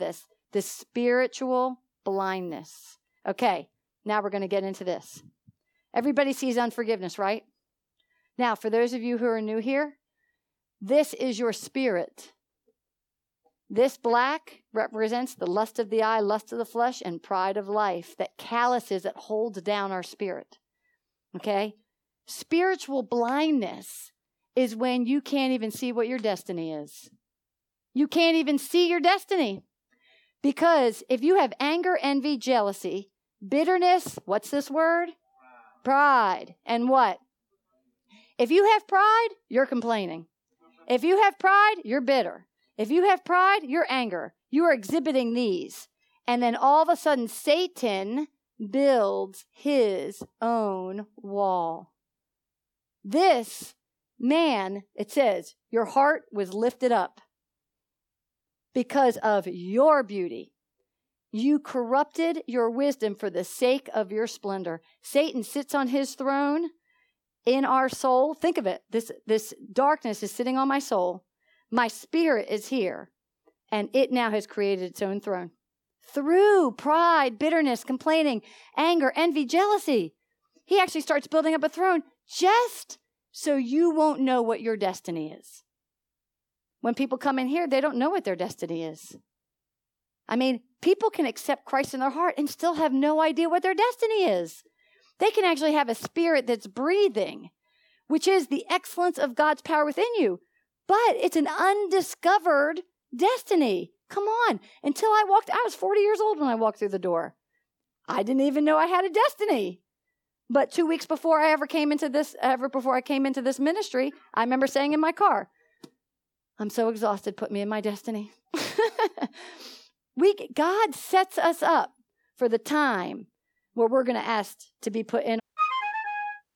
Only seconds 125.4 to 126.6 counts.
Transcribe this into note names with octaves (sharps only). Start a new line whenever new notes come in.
D#6
C6
G#5
A5
G#5